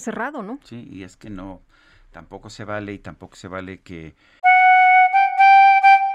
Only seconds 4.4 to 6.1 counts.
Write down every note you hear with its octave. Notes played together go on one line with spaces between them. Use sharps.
F#5
G5
G5
G5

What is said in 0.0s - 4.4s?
cerrado, ¿no? Sí, y es que no, tampoco se vale y tampoco se vale que